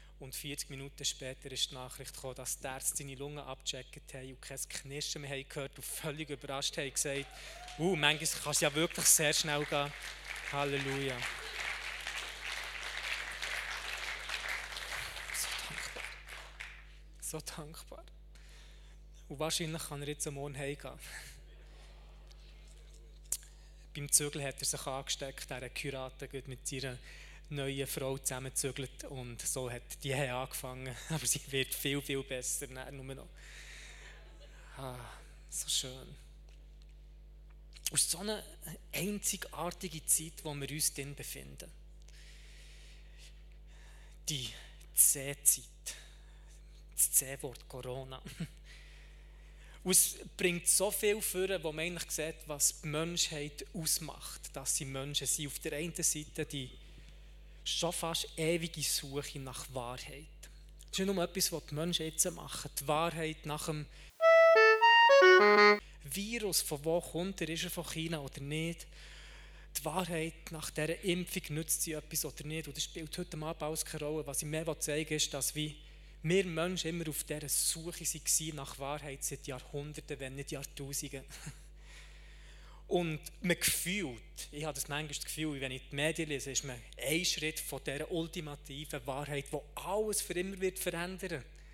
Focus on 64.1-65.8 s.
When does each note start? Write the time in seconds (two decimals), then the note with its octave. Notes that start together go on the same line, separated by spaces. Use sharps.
64.23 E5
64.55 A4
64.82 A#5
65.09 C#5
65.22 F#4
65.40 G#3
65.56 G#3